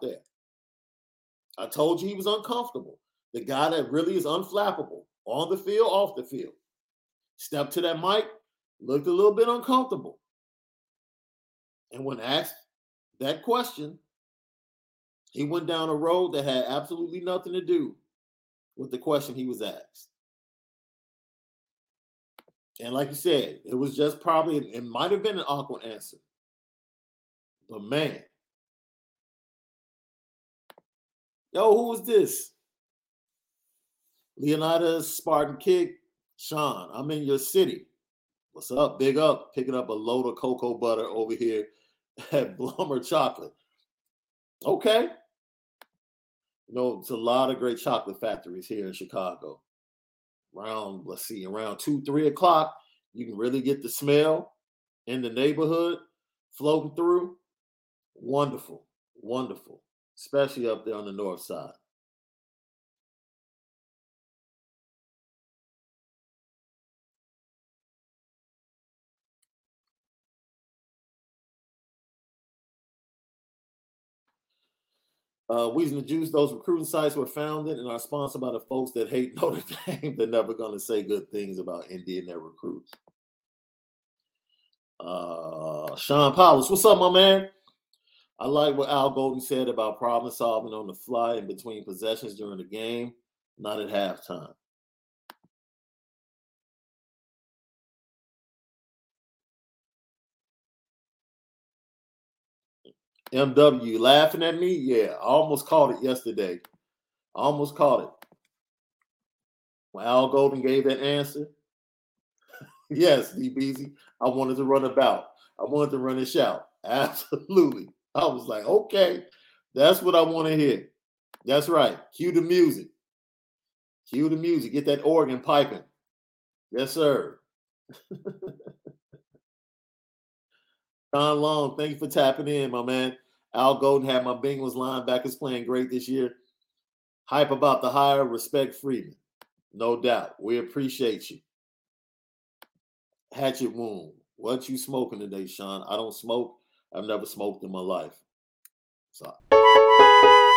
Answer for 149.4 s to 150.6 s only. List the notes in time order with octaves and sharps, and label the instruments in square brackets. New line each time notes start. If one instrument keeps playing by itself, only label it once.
[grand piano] A4 C#5
[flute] B5
[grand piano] A4 C#5
[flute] B5
[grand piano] G#4 B4
G#4 B4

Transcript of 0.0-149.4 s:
there. I told you he was uncomfortable. The guy that really is unflappable on the field, off the field. Stepped to that mic, looked a little bit uncomfortable. And when asked that question, he went down a road that had absolutely nothing to do with the question he was asked. And like you said, it was just probably, it might have been an awkward answer. But man, yo, who was this? Leonidas Spartan Kick. Sean, I'm in your city. What's up? Big up. Picking up a load of cocoa butter over here at Blommer Chocolate. Okay. You know, it's a lot of great chocolate factories here in Chicago. Around, let's see, around two, three o'clock, you can really get the smell in the neighborhood floating through. Wonderful, wonderful, especially up there on the north side. Uh, Weezy the Juice, those recruiting sites were founded and are sponsored by the folks that hate Notre Dame. They're never going to say good things about Indy and their recruits. Uh, Sean Powers, what's up, my man? I like what Al Golden said about problem solving on the fly in between possessions during the game, not at halftime. MW laughing at me? Yeah, I almost caught it yesterday. I almost caught it. When Al Golden gave that answer, yes, DBZ, I wanted to run about. I wanted to run and shout. Absolutely. I was like, okay, that's what I want to hear. That's right. Cue the music. Cue the music. Get that organ piping. Yes, sir. Don Long, thank you for tapping in, my man. Al Golden had my Bengals linebackers playing great this year. Hype about the hire, respect Freeman. No doubt. We appreciate you. Hatchet Wound. What you smoking today, Sean? I don't smoke. I've never smoked in my life. So